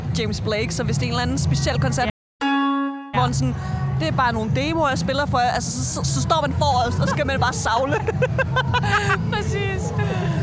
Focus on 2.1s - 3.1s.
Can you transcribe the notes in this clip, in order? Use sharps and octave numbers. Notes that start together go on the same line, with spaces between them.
C#4